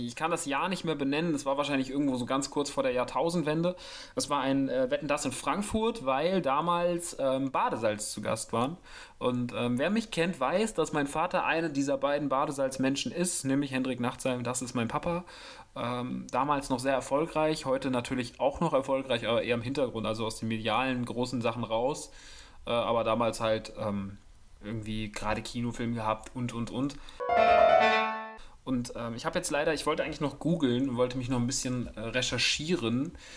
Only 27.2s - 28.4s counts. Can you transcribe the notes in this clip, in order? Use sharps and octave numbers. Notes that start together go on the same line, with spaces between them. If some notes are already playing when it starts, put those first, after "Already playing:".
Already playing: B4 C#5
F5
A3 D5 E5
D#5 F5
D5 E5
E5 F#5
A3